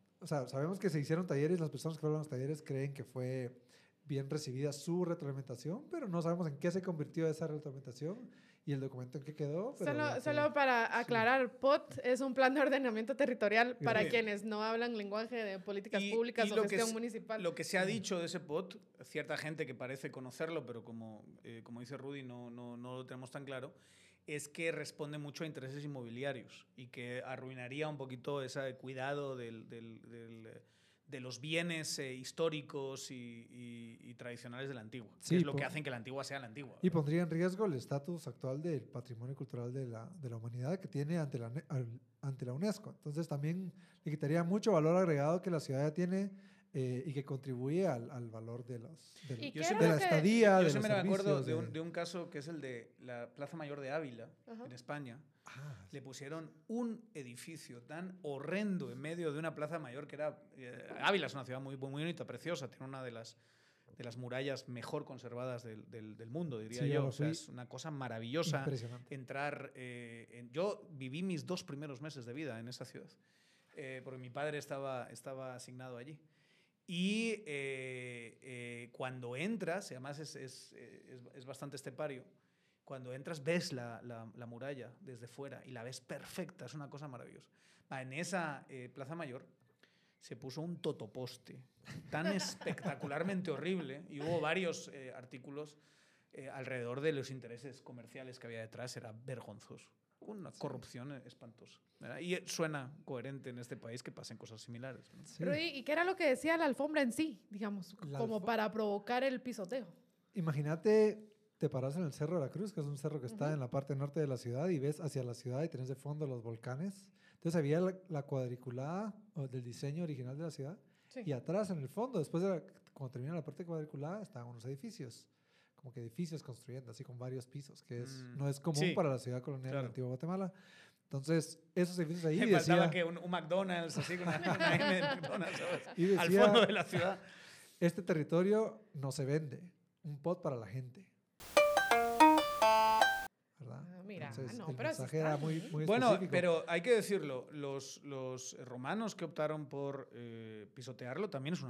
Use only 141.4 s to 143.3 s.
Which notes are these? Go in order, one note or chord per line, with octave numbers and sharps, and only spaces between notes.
D5
G5
A#3
D#4
D5
A3
G5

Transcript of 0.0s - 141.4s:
O sea, sabemos que se hicieron talleres. Las personas que fueron a los talleres creen que fue bien recibida su retroalimentación, pero no sabemos en qué se convirtió esa retroalimentación y el documento en qué quedó. pero Solo, solo que- para aclarar, POT es un plan de ordenamiento territorial para Bien. quienes no hablan lenguaje de políticas Y- públicas y o que gestión se- municipal. Lo que se ha dicho de ese POT, cierta gente que parece conocerlo, pero como, eh, como dice Rudy, no, no, no lo tenemos tan claro, es que responde mucho a intereses inmobiliarios y que arruinaría un poquito ese cuidado del, del- del, eh, de los bienes eh, históricos y, y- y tradicionales de la antigua. que es lo que hacen que la antigua sea la antigua. Y pondría en riesgo el estatus actual del patrimonio cultural de la, de la humanidad que tiene ante la, ante la UNESCO. Entonces también le quitaría mucho valor agregado que la ciudad ya tiene eh, y que contribuye al, al valor de, los, ¿Y Yo de la que- estadía, de Yo los siempre me acuerdo de de- un, de un caso que es el de la Plaza Mayor de Ávila, Ajá. en España. Ah, Le pusieron un edificio tan horrendo en medio de una plaza mayor que era... eh, Ávila es una ciudad muy, muy bonita, preciosa, tiene una de las, de las murallas mejor conservadas del, del- del mundo, diría Sí, yo O sea, es una cosa maravillosa. Impresionante. Entrar... eh, en- yo viví mis dos primeros meses de vida en esa ciudad, eh, porque mi padre estaba, estaba asignado allí. Y eh, eh, cuando entras, y además es, es, eh, es- es bastante estepario, cuando entras ves la, la- la muralla desde fuera y la ves perfecta, es una cosa maravillosa. En esa eh, Plaza Mayor se puso un totoposte tan espectacularmente horrible y hubo varios artículos alrededor de los intereses comerciales que había detrás, era vergonzoso. Una corrupción espantosa. ¿verdad? Y suena coherente en este país que pasen cosas similares. ¿no? sí. Rudy, ¿y qué era lo que decía la alfombra en sí, digamos, La como para provocar el pisoteo? Imagínate, te paras en el Cerro de la Cruz, que es un cerro que está en la parte norte de la ciudad, y ves hacia la ciudad y tenés de fondo los volcanes. Entonces había la, la cuadriculada o del diseño original de la ciudad. Sí. Y atrás, en el fondo, después de la- cuando termina la parte cuadriculada, estaban unos edificios. Como que edificios construyendo, así con varios pisos, que es, Mm, no es común sí, para la ciudad colonial de claro. la antigua Guatemala. Entonces, esos edificios ahí Me decía, faltaba que un, un McDonald's, así con una, una M de McDonald's, ¿sabes? Y Al fondo de la ciudad. este territorio no se vende, un pot para la gente.